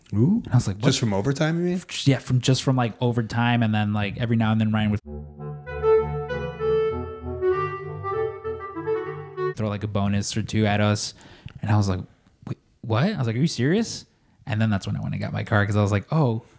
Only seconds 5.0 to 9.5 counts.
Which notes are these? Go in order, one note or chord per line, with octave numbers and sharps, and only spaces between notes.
D2 D3
D2 D3
D2 D3 B4
A4
D2 D3
D2 C#3 E3 B4
D2 C#3 E3 A4
E2 B2
E2 B2
F#4
G2 D3 G4
G2 D3
G4
E2 B2 A4
E2 B2 A4
G4
G2 D3 E4
A4
F#4
G2 D3 G4
D3 F#4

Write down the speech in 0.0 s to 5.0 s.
Ooh. And I was like, what? Just from overtime, you mean? yeah, from just from like overtime, and then like every now and then Ryan would